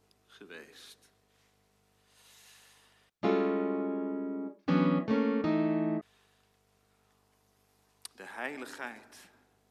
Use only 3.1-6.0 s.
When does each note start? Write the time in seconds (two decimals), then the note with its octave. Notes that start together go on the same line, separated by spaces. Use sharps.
3.23 G3 G#3 C#4 F4 F#4 A4
4.68 E3 F#3 B3 C#4 D4
5.08 A3 A#3 C#4
5.44 E3 A3 D#4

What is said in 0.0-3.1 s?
geweest.